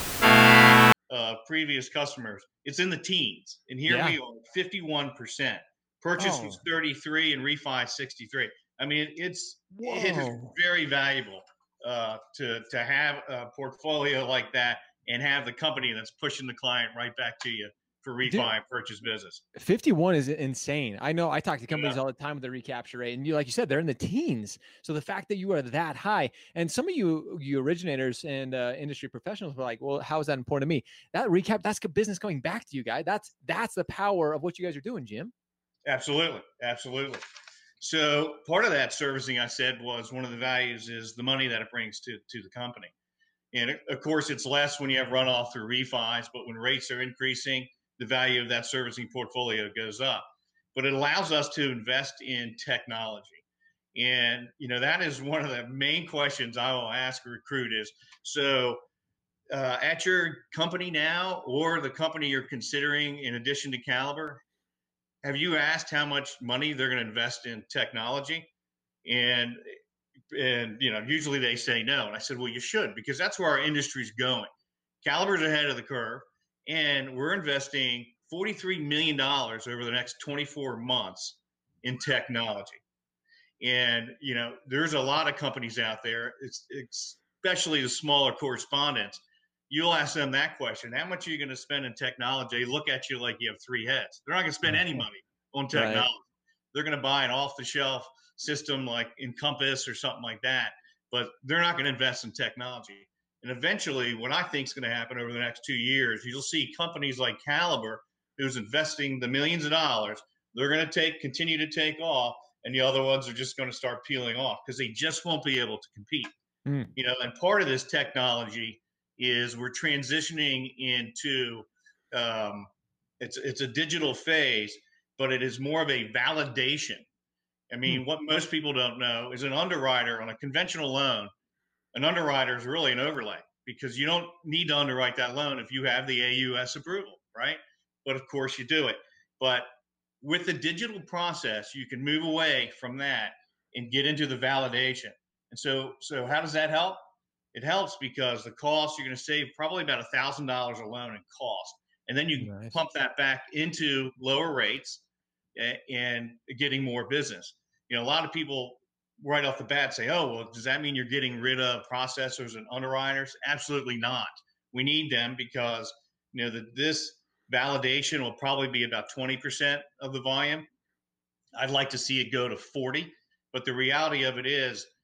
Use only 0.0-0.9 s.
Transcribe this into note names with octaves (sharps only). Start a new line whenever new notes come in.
B2 A3 E4 F5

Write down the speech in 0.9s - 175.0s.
of previous customers, it's in the teens, and here yeah. we are, 51%. Purchase oh. was 33 and refi 63. I mean, it's Whoa. it is very valuable uh, to to have a portfolio like that and have the company that's pushing the client right back to you for refi Dude, and purchase business. 51 is insane. I know I talk to companies yeah. all the time with the recapture rate and you like you said they're in the teens. So the fact that you are that high and some of you you originators and uh, industry professionals were like, "Well, how is that important to me?" That recap that's business coming back to you guys. That's that's the power of what you guys are doing, Jim. Absolutely. Absolutely. So part of that servicing I said was one of the values is the money that it brings to to the company. And of course, it's less when you have runoff through refis, but when rates are increasing, the value of that servicing portfolio goes up. But it allows us to invest in technology. And, you know, that is one of the main questions I will ask a recruit is so uh, at your company now or the company you're considering in addition to Caliber, have you asked how much money they're going to invest in technology? And and you know, usually they say no. And I said, well, you should because that's where our industry's going. Caliber's ahead of the curve, and we're investing $43 million over the next 24 months in technology. And you know, there's a lot of companies out there, it's, especially the smaller correspondents. You'll ask them that question: How much are you going to spend in technology? They look at you like you have three heads. They're not going to spend any money on technology. Right. They're going to buy an off-the-shelf system like Encompass or something like that, but they're not going to invest in technology. And eventually, what I think is going to happen over the next two years, you'll see companies like Caliber, who's investing the millions of dollars, they're going to take continue to take off, and the other ones are just going to start peeling off because they just won't be able to compete. Mm. You know, and part of this technology is we're transitioning into um, it's it's a digital phase, but it is more of a validation I mean, hmm. what most people don't know is an underwriter on a conventional loan, an underwriter is really an overlay because you don't need to underwrite that loan if you have the AUS approval, right? But of course you do it. But with the digital process, you can move away from that and get into the validation. And so, so how does that help? It helps because the cost you're going to save probably about a thousand dollars alone in cost, and then you nice. pump that back into lower rates and getting more business you know, a lot of people right off the bat say, oh, well, does that mean you're getting rid of processors and underwriters? Absolutely not. We need them because, you know, that this validation will probably be about 20% of the volume. I'd like to see it go to 40, but the reality of it is,